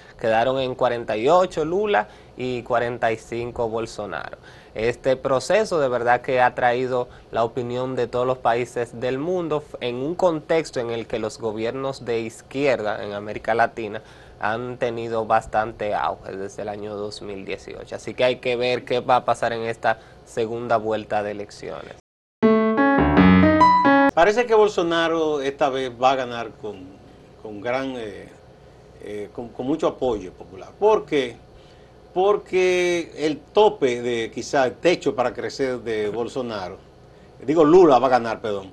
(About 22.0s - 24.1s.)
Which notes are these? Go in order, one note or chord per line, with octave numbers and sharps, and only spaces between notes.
A3
C#4
D2
F#2
D#4
B5
C#4